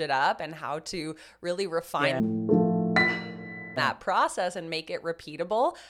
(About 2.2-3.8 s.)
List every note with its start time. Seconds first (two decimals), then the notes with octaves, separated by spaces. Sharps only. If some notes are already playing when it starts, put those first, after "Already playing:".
Already playing: A2 F3 A3
2.49 F3 A3
2.96 B6